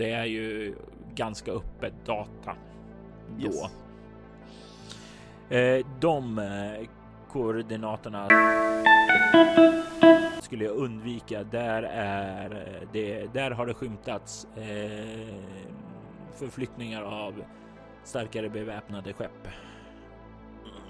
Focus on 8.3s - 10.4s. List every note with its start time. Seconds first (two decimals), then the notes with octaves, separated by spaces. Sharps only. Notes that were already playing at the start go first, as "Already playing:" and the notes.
Already playing: A3 E4 D5
8.86 A5
9.09 F#5
9.34 E4
9.57 E4
10.03 E4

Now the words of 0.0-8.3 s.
det är ju ganska öppet data då. Yes. Eh, de eh, koordinaterna